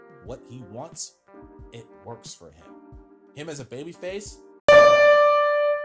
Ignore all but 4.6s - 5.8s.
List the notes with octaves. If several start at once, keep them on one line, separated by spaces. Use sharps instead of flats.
D5